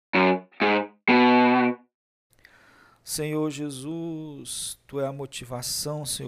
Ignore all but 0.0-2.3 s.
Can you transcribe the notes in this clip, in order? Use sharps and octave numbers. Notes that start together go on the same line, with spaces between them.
F#2
G#2
B2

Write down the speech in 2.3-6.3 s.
Senhor Jesus, tu é a motivação, Senhor,